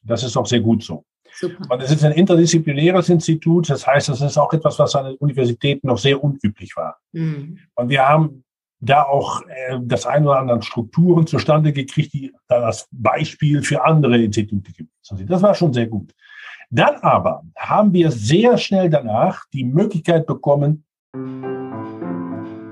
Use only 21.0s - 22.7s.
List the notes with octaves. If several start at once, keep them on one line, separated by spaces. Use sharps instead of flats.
C3
G3 C4 G4
A2
F3 C4
A2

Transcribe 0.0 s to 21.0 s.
Das ist auch sehr gut so. Super. Und es ist ein interdisziplinäres Institut. Das heißt, es ist auch etwas, was an den Universitäten noch sehr unüblich war. Mhm. Und wir haben da auch äh, das ein oder andere Strukturen zustande gekriegt, die da das Beispiel für andere Institute gibt. Das war schon sehr gut. Dann aber haben wir sehr schnell danach die Möglichkeit bekommen,